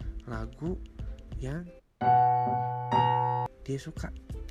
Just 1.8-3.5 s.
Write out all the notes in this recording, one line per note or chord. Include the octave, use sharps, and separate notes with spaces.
B2 F#5
B2
B2 A#5